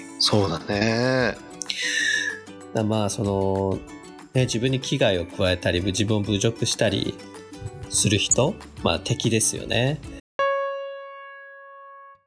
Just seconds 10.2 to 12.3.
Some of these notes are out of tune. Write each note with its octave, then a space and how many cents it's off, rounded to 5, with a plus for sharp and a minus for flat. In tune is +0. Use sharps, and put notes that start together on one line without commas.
C#5 -10